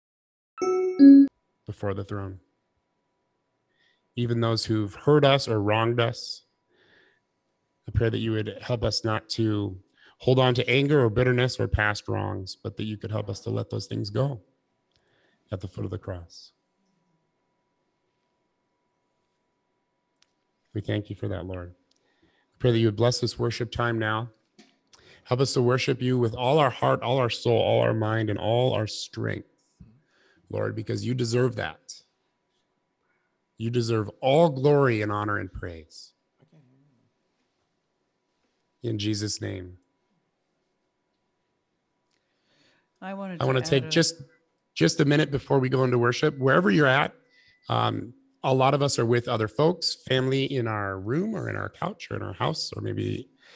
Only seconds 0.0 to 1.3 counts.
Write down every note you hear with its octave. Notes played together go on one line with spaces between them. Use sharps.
F#4 E6
C#4